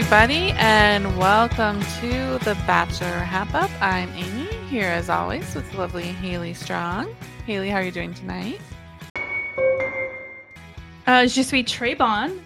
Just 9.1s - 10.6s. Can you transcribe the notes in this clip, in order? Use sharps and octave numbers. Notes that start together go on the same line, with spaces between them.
C#7
C5
C7